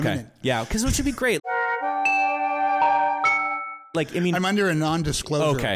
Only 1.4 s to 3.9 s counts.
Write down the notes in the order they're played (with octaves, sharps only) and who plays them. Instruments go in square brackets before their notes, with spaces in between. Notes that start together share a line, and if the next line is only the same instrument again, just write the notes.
[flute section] A#4 C5 F#5
D4 G5
[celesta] E7
A#5
E6 C#7